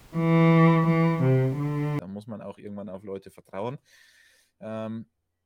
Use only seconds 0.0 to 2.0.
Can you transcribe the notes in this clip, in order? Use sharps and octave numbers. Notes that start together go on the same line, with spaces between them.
E3
E3
C3
D3